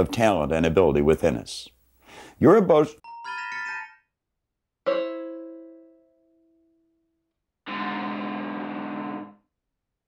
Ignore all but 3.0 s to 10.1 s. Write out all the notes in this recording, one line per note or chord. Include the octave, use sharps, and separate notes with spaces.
A#5
B5 F6 G#6 A6 D#7 G7
F6 G#6 A#6 B6 E7 F7
F6 A6 B6 C#7
A5 G6 A#6 C#7 D#7 E7
E4 C5 C#5
G#2 D3